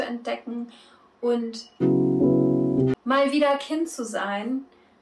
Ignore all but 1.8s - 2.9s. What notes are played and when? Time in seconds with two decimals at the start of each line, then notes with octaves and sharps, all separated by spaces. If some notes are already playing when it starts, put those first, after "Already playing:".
Already playing: C#3 F#3 B3 E4
2.20 C#3 F#3 B3 E4
2.78 C3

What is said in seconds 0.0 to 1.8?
entdecken und